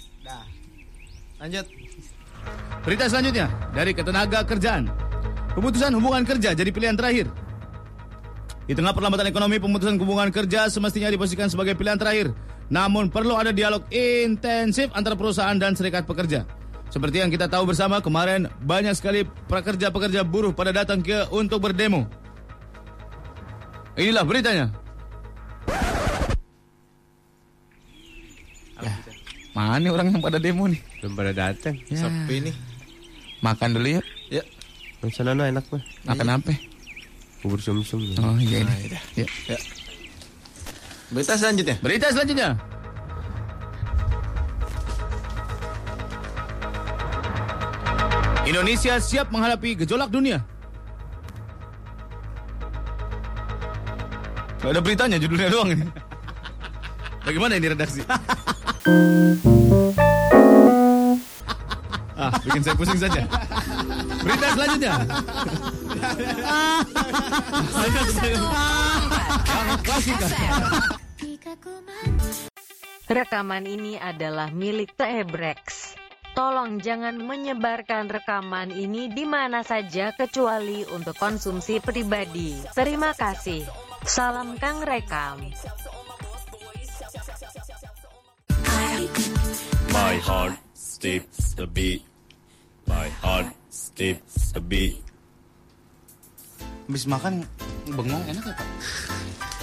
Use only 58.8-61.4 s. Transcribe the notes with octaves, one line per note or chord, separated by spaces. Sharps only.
F3 D#4 G6
C#2 A#2
G3
A1 D5 A5 A6
A3 C4 C#4 F#4 B4 D#5
B3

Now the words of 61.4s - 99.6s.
ah, bikin saya pusing saja. Berita selanjutnya. Rekaman ini adalah milik Tebrex. Tolong jangan menyebarkan rekaman ini di mana saja kecuali untuk konsumsi pribadi. Terima kasih. Salam Kang Rekam. My heart skips the beat. My heart skips the beat. Habis makan bengong enak ya Pak?